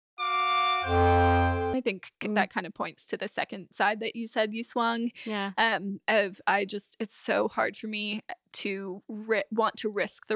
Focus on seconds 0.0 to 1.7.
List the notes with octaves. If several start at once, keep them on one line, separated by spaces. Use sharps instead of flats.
F#4 F5 D6
F2 C5 G5